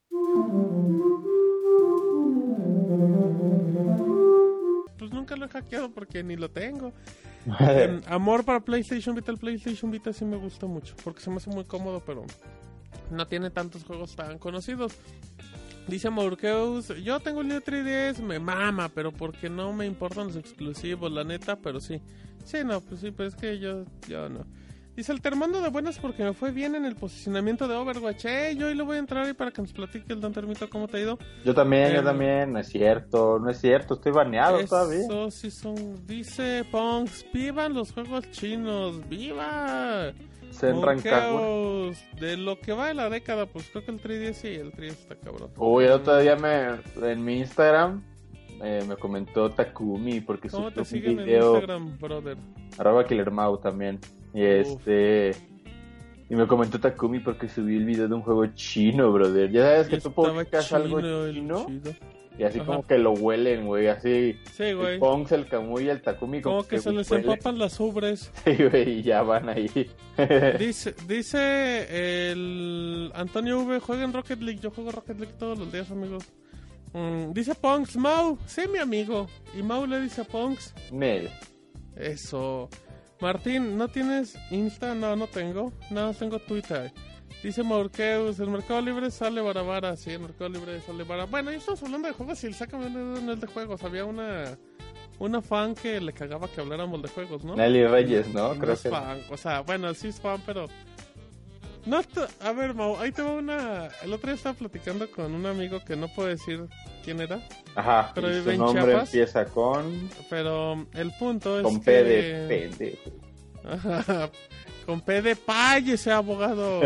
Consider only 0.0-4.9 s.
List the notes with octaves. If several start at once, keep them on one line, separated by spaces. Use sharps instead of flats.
F4
F4
A3
G3
F3
E4
F4
G4
G4
F4
G4
D4
C4
B3
A3
G3
F3
G3
F3
F3
G3
E3
F3
G3
E3
F3
A3
F4
G4
F4